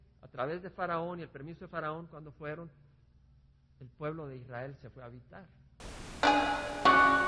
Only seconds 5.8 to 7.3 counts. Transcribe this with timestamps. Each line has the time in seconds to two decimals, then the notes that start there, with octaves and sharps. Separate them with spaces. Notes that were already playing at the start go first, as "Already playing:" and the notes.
6.23 D4 E4 G#4
6.85 C#3 F#4 D5 F#5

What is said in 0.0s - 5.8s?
a través de Faraón y el permiso de Faraón, cuando fueron, el pueblo de Israel se fue a habitar.